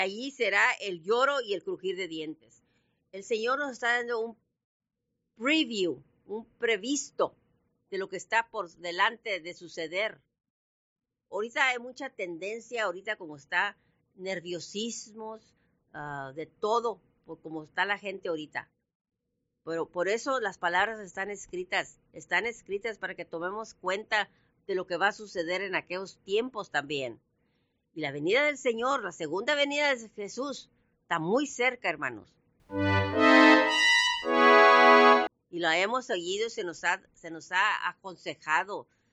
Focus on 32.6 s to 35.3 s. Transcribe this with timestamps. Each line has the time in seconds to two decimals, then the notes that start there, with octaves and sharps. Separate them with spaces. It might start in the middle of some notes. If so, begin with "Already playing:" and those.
32.71 G2 D4 B4
33.12 C4 D#4 A4 C5 D#5 E5
33.65 A#5 B5
34.24 B3 E4 G#4 B4 C#5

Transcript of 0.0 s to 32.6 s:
allí será el lloro y el crujir de dientes. El Señor nos está dando un preview, un previsto de lo que está por delante de suceder. Ahorita hay mucha tendencia, ahorita como está nerviosismos, ah, de todo, por como está la gente ahorita. Pero por eso las palabras están escritas, están escritas para que tomemos cuenta de lo que va a suceder en aquellos tiempos también. Y la venida del Señor, la segunda venida de Jesús, está muy cerca, hermanos.